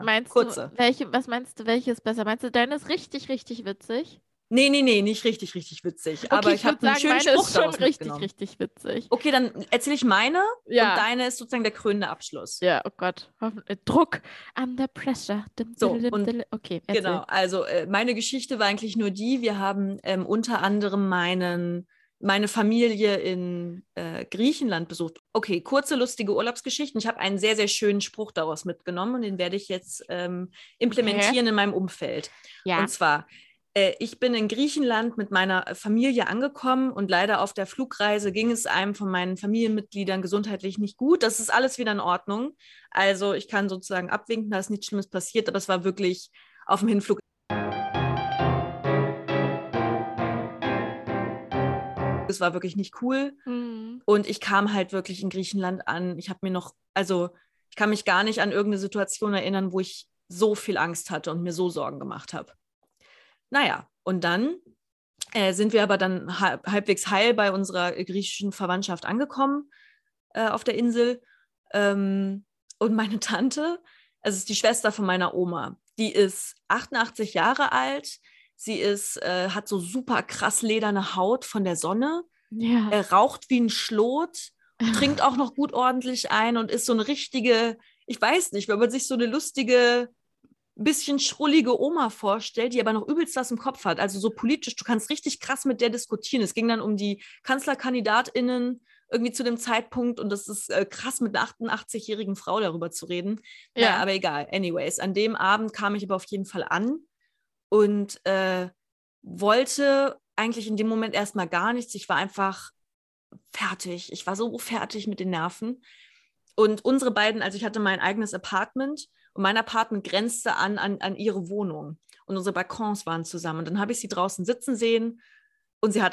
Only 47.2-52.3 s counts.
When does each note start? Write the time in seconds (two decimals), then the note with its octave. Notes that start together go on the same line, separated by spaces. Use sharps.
47.50 G#2 F3 G#3 G#5
47.72 G5
47.94 E2 C3 F3 G#5
48.17 G5
48.32 G5
48.39 E2 C3 F3 F5
48.84 C#3 G3 C#4 E4
49.28 C#3 G3 C#4 E4 E5
49.73 A#2 F3 A#3 E4 G5
50.18 A#2 F3 A#3 E4
50.62 A#2 G3 C4 E4 G#5
51.07 A#2 G3 C4 E4
51.52 F2 C3 G3 C#4 G5
51.97 F2 C3 G3 C#4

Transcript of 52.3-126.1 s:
es war wirklich nicht cool. Mhm. Und ich kam halt wirklich in Griechenland an. Ich habe mir noch, also ich kann mich gar nicht an irgendeine Situation erinnern, wo ich so viel Angst hatte und mir so Sorgen gemacht habe. Naja, und dann äh, sind wir aber dann halb, halbwegs heil bei unserer griechischen Verwandtschaft angekommen äh, auf der Insel. Ähm, und meine Tante, also ist die Schwester von meiner Oma, die ist 88 Jahre alt. Sie ist, äh, hat so super krass lederne Haut von der Sonne. Ja. Er raucht wie ein Schlot, trinkt auch noch gut ordentlich ein und ist so eine richtige, ich weiß nicht, wenn man sich so eine lustige bisschen schrullige Oma vorstellt, die aber noch übelst das im Kopf hat. Also so politisch, du kannst richtig krass mit der diskutieren. Es ging dann um die KanzlerkandidatInnen irgendwie zu dem Zeitpunkt und das ist äh, krass, mit einer 88-jährigen Frau darüber zu reden. Ja. Naja, aber egal. Anyways, an dem Abend kam ich aber auf jeden Fall an und äh, wollte eigentlich in dem Moment erstmal gar nichts. Ich war einfach fertig. Ich war so fertig mit den Nerven. Und unsere beiden, also ich hatte mein eigenes Apartment und mein Apartment grenzte an, an, an ihre Wohnung. Und unsere Balkons waren zusammen. Und dann habe ich sie draußen sitzen sehen und sie hat